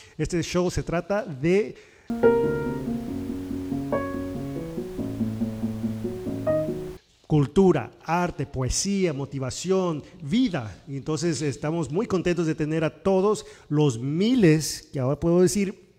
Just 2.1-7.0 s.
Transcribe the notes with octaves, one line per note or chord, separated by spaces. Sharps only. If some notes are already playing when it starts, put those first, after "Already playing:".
Already playing: A#3
C3 A#4
D2
C3
A#3
F#2
F#2
F#2
C#3
F#2 C#5
F#2
C#3
E3
F#3
A1
A2
A2
A2
A2
F#3
A1
D#3 D#5
F#3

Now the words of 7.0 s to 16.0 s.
cultura, arte, poesía, motivación, vida. Y entonces estamos muy contentos de tener a todos los miles, que ahora puedo decir